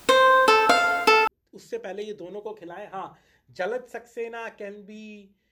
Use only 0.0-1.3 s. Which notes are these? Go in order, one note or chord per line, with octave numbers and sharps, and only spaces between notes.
C5
A4
F5
A4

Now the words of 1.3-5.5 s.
उससे पहले ये दोनों को खिलाएँ। हाँ Jalaj Saxena can be